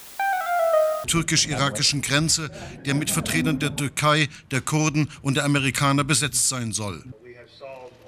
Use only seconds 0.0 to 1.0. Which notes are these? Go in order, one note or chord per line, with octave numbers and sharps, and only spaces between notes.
G5
F#5
E5
F5
E5
D#5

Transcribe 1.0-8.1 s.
türkisch-irakischen Grenze, der mit Vertretern der Türkei, der Kurden und der Amerikaner besetzt sein soll.